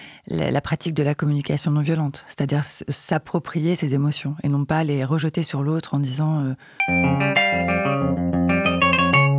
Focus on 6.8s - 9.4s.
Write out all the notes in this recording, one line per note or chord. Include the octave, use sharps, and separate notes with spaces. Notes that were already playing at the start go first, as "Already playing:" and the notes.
Already playing: G5
F2
C#3
G3
G3 F5
F2
G3
C#3
F2
F2
F2
G3
F2 D#5
F2 C#5
C5
F2 C#5
C#3 C#5